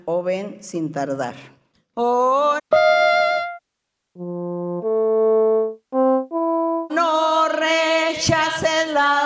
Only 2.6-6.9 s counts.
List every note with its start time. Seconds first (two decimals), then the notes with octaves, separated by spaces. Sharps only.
2.73 D#5 F5
4.18 F3
4.83 A3
5.93 C4
6.32 E4